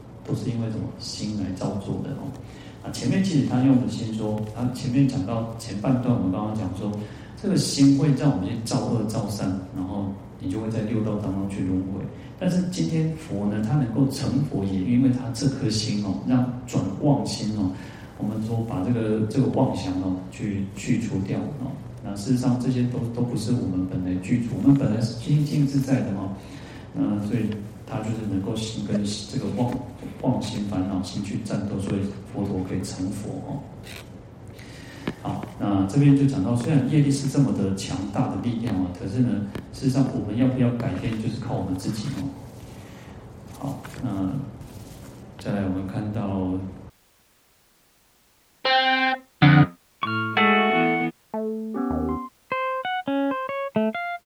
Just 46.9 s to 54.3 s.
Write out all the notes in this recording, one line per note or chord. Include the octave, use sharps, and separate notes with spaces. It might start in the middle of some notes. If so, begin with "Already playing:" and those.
C4 G5
F2 D3 F#5
A2 C#6 F6
G#3 A3 F#4 F#5 G#5 D#6
E3 B3
A3
B3 C#4 G4
D#2
C6
C5
F#5
C#4
C5
C#5
A3
F5